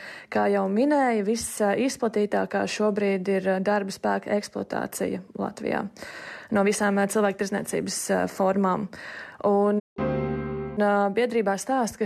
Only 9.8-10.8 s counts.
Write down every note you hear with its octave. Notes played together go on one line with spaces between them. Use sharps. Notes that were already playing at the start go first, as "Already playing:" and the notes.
D2 A#3 C4 G4 C5